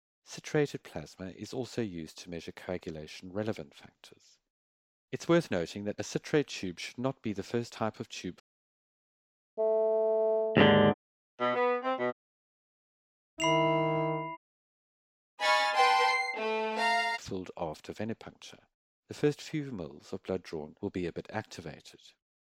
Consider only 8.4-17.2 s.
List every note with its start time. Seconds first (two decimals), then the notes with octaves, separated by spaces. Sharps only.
9.58 A3
10.57 D#2 G#2 D3
11.40 B2
11.54 B3
11.83 C4
11.98 B2
13.40 D#3 E4 B5 C7 F7
15.40 D#5 G#5 B5 C#6 F6 A6
15.75 B4 G5 A5 C6
16.05 C7
16.35 A3
16.76 F5 A#5